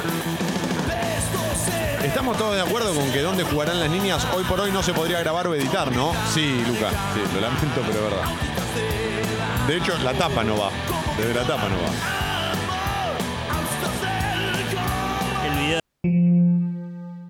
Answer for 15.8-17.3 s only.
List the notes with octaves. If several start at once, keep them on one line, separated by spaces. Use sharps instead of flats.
F3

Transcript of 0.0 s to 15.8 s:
de estos seres Estamos todos de acuerdo con que dónde jugarán las niñas hoy por hoy no se podría grabar o editar, ¿no? Sí, Luca, sí, lo lamento, pero es verdad. De hecho, la tapa no va. Desde la tapa no va. Video